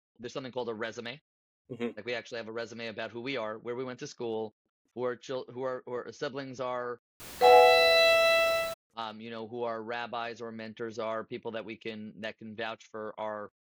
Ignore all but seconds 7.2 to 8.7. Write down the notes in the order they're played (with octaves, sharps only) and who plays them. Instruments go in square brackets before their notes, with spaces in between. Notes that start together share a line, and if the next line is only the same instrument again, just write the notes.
[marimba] B4 F#5 G#5 [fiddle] E5